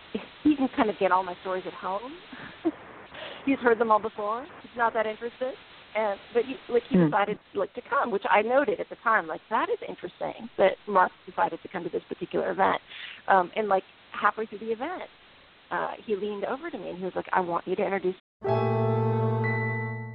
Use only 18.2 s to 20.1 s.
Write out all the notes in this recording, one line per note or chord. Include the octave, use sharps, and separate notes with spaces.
A#2 A3 G4 E5 G#5
B6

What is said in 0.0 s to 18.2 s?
he can kind of get all my stories at home. He's heard them all before. He's not that interested and but he like he Hmm. decided like to come, which I noted at the time, like that is interesting that Mark decided to come to this particular event. Um and like halfway through the event, uh he leaned over to me and he was like, I want you to introduce